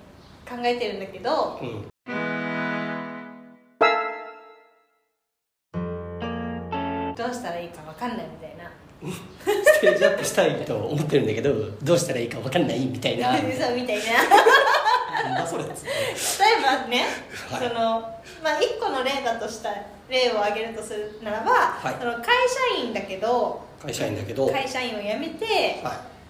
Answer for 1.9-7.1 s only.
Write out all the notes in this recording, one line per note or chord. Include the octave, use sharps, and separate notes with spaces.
E3 G#3 B3
A4 A#4 E5 F5 G#5 E6
F2 G3
A#3 G#4 D5
A3 C#4 A4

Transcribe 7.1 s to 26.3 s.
どうしたらいいか分かんないみたいな。いステージアップしたいと思ってるんだけどどうしたらいいか分かんないみたいな。そうみたいなだそれっつって例えばね、はい。そのまあ一個の例だとした例を挙げるとするならば、はい。その会社員だけど会社員だけど。はい会社員を辞めて